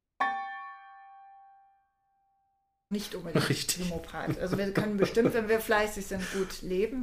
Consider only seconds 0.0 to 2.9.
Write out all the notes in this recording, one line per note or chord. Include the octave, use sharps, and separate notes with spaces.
G5 C#6 A6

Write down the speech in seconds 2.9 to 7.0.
nicht unbedingt Richtig. Homöopath. Also wir können bestimmt, wenn wir fleißig sind, gut leben,